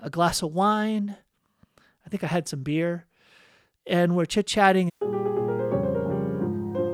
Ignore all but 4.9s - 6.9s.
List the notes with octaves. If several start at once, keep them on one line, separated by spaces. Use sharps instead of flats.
A#2 G3 G#4
G4
G#4
A#2 G3 G#4
A#4
C5
F2 C#3 G3 C#5
C5
A#4
F2 C#3 G3
G#2 F3
F3 C5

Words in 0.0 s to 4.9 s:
a glass of wine. I think I had some beer, and we're chit chatting,